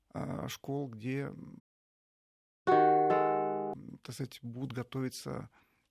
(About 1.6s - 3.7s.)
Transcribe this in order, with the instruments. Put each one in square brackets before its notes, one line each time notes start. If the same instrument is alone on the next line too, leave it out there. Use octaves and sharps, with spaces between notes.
[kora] D#3 F#4 [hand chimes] G4 F#5
[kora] G#3 A4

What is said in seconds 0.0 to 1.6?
школ, где,